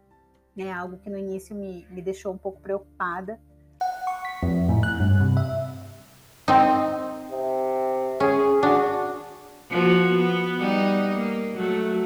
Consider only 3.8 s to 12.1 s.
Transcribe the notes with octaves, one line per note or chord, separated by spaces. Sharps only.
F#5
C#6
B6
F2
A2
F#6
G2
C3
E5
C4 D#4
C3
C#4 G#4
D4 F#4
F3 A#3 F#4
B3
G3 B3 D#4
A#3
F#3 A3